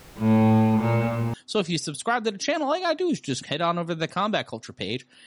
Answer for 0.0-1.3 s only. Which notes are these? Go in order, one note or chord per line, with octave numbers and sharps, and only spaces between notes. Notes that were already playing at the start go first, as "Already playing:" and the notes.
A2
A#2